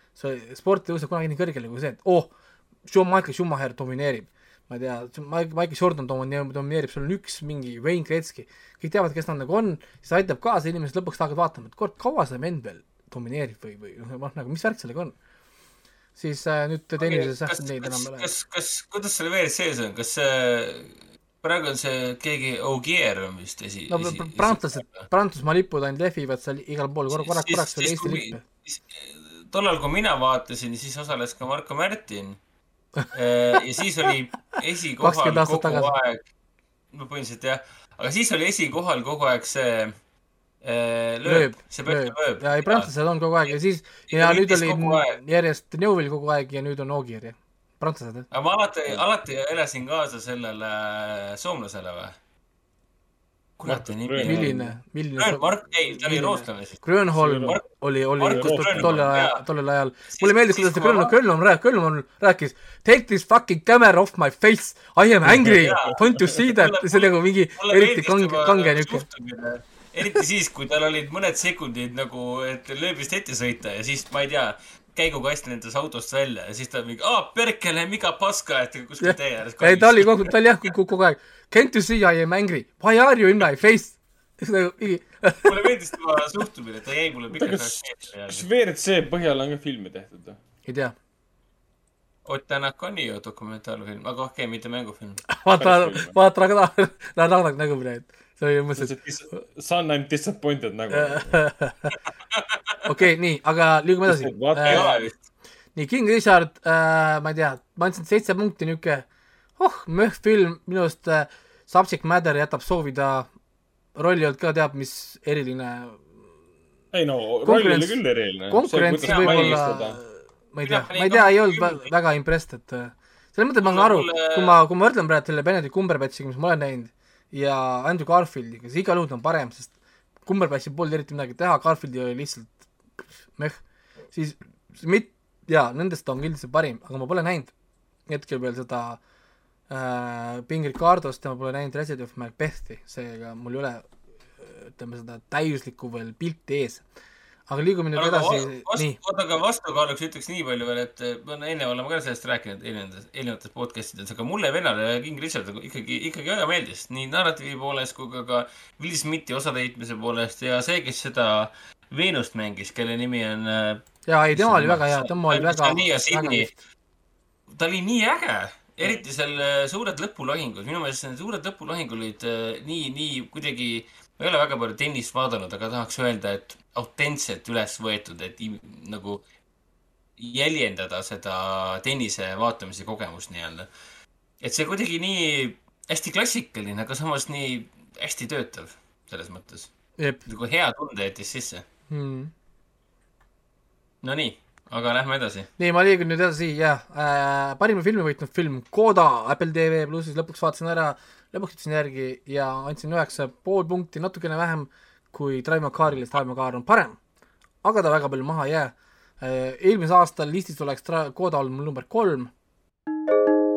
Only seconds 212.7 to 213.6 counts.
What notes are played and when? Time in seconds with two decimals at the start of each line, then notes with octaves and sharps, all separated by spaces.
212.87 D#4
213.08 G#4 C5 D#5
213.27 D#4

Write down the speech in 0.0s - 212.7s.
see sport tõuseb kunagi nii kõrgele kui see, et oh, Michael Schumacher domineerib. ma ei tea, Michael Jordan domineerib, sul on üks mingi Wayne Gretzky, kõik teavad, kes ta nagu on, siis aitab kaasa, inimesed lõpuks hakkavad vaatama, et kurat, kaua see vend veel domineerib või, või noh, nagu mis värk sellega on. siis äh, nüüd tehnilises kas, tähtsad neid enam ei ole. kas, kas, kuidas selle WRC-s on, kas see praegu on see keegi Ogier on vist esi no esi, pr- prantslased, Prantsusmaa lipud ainult lehvivad seal igal pool, korra, korraks, korraks oli Eesti lipp. tollal, kui mina vaatasin, siis osales ka Marko Märtin. ja siis oli esikohal 20 aastat kogu tagasi. aeg, no põhimõtteliselt jah, aga siis oli esikohal kogu aeg see lööb, see Bertil lööb ja ei prantlased on kogu aeg ja siis ja Ja nüüd oli järjest Neuvill kogu aeg ja nüüd on Ogier jah, prantslased jah. ma alati, alati elasin kaasa sellele soomlasele või? kurat, milline, milline Mark, ei, ta oli rootslane siis. Grönholm oli, oli tollel ajal tollel ajal. Mulle meeldis, kuidas see Grönholm, Grönholm rääkis, Grönholm rääkis take this fucking camera off my face, I am angry don't you see that, see nagu mingi eriti kange, kange niuke. suhtumine. eriti siis, kui tal olid mõned sekundid nagu, et lööbist ette sõita ja siis ma ei tea, käigukast lendas autost välja ja siis ta mingi, aa, perkele, miga paska, et kuskil tee ääres. ei, ta oli kogu, ta oli jah kogu, aeg can't you see I am angry, why are you in my face? nagu mulle meeldis tema suhtumine, ta jäi mulle pikaks kas, ajaks kas meelde. WRC põhjal on ka filme tehtud või? ei tea, Ott Tänak on ju dokumentaalfilm, aga okei okay,, mitte mängufilm. vaata vaata, ta tahab nägu praegu, see oli mõtteliselt Sun I'm disappointed nagu. okei nii, aga liigume edasi Vaata- ei äh, ole vist. nii, King Richard äh,, ma ei tea, ma andsin seitse punkti niuke, oh, möh film, minu arust äh, Subject Matter jätab soovida, rolli alt ka teab, mis eriline ei no, roll oli küll eriline. konkurents võib-olla ma ei tea, ma ei tea, ei olnud väga impressed, et äh, selles mõttes ma saan aru, mulle- kui ma, kui ma võrdlen praegu selle Benedict Cumberbatchiga, mis ma olen näinud, ja Andrew Garfieldiga, siis igal juhul on parem, sest Cumberbatchil polnud eriti midagi teha, Garfieldi oli lihtsalt meh, siis mit-, jaa, nendest on kindlasti parim, aga ma pole näinud hetkel veel seda äh, Bing Ricardost ja ma pole näinud Resident of Macbethi, seega mul ei ole ütleme seda täiuslikku veel pilti ees. Aga liigume nüüd aga edasi, oota, aga vastukaaluks ütleks nii palju veel, et me enne oleme ka sellest rääkinud eelnevates, eelnevates podcast ides, aga mulle vennale King Richard ikkagi, ikkagi väga meeldis. nii narratiivi poolest kui ka ka Will Smithi osatäitmise poolest ja see, kes seda Veenust mängis, kelle nimi on äh, jaa, ei tema oli väga hea, tema oli väga, ja ta oli nii äge, eriti seal äh, suured lõpulahingud, minu meelest need suured lõpulahingud olid äh, nii, nii kuidagi, ma ei ole väga palju tennist vaadanud, aga tahaks öelda, et autentselt üles võetud, et nagu jäljendada seda tennise vaatamise kogemust nii-öelda. et see kuidagi nii hästi klassikaline, aga samas nii hästi töötav selles mõttes. nagu hea tunde jättis sisse. mm.. Nonii, aga lähme edasi. nii, ma liigun nüüd edasi, jah äh,, parima filmi võitnud film Coda Apple TV plussis, lõpuks vaatasin ära, lõpuks ütlesin järgi ja andsin üheksa pool punkti, natukene vähem kui Carile, sest Drive My Car on parem. aga ta väga palju maha ei jää äh,. eelmisel aastal listis oleks Tra- Coda olnud mul number kolm,